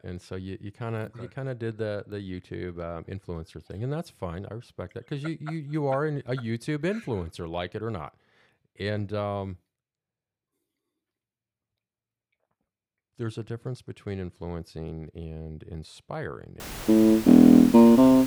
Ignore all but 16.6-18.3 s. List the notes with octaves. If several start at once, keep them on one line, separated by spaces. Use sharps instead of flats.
A2
E1
A#2
C3